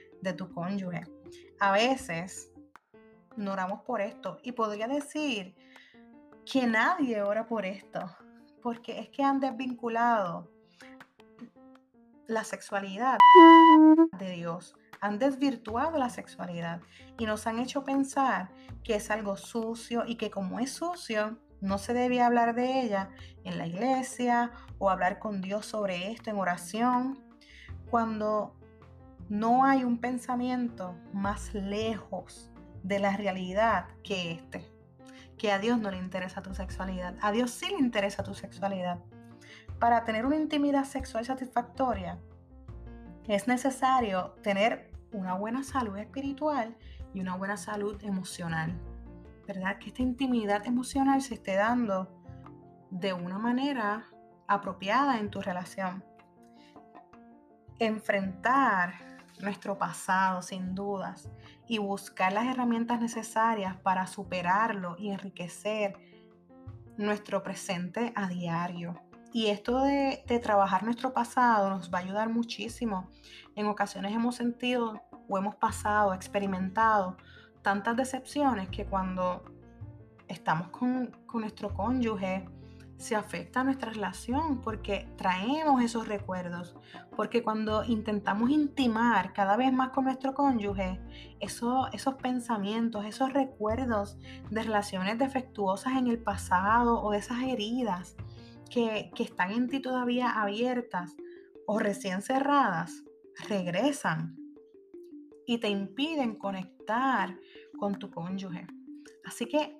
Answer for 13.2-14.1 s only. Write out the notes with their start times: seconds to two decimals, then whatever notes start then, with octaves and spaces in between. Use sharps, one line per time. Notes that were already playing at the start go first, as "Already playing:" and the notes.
Already playing: B5
13.35 F#4
13.39 E4
13.66 E4
13.70 D#4
13.97 E4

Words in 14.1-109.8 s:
de Dios han desvirtuado la sexualidad y nos han hecho pensar que es algo sucio y que como es sucio, no se debe hablar de ella en la iglesia o hablar con Dios sobre esto en oración, cuando no hay un pensamiento más lejos de la realidad que este. Que a Dios no le interesa tu sexualidad, a Dios sí le interesa tu sexualidad. Para tener una intimidad sexual satisfactoria, es necesario tener una buena salud espiritual y una buena salud emocional. ¿Verdad? Que esta intimidad emocional se esté dando de una manera apropiada en tu relación. Enfrentar nuestro pasado sin dudas y buscar las herramientas necesarias para superarlo y enriquecer nuestro presente a diario. Y esto de, trabajar nuestro pasado nos va a ayudar muchísimo. En ocasiones hemos sentido o hemos pasado, experimentado tantas decepciones que cuando estamos con, con nuestro cónyuge, se afecta nuestra relación porque traemos esos recuerdos, porque cuando intentamos intimar cada vez más con nuestro cónyuge, eso, esos pensamientos, esos recuerdos de relaciones defectuosas en el pasado o de esas heridas, que, están en ti todavía abiertas o recién cerradas, regresan y te impiden conectar con tu cónyuge. Así que